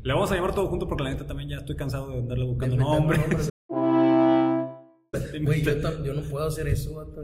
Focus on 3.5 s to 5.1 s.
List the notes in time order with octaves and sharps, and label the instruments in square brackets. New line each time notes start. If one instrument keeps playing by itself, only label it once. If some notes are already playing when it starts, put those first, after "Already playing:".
[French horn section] C3 E4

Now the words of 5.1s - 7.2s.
Güey, yo, no puedo hacer eso, vato.